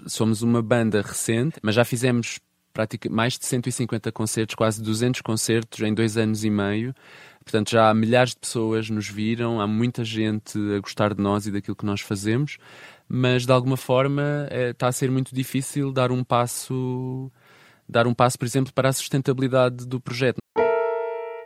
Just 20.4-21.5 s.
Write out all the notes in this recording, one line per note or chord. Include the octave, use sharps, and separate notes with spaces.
A4 A#4 E5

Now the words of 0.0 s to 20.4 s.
Somos uma banda recente, mas já fizemos mais de 150 concertos, quase 200 concertos em dois anos e meio. Portanto, já milhares de pessoas nos viram, há muita gente a gostar de nós e daquilo que nós fazemos, mas de alguma forma é, está a ser muito difícil dar um passo, dar um passo, por exemplo, para a sustentabilidade do projeto.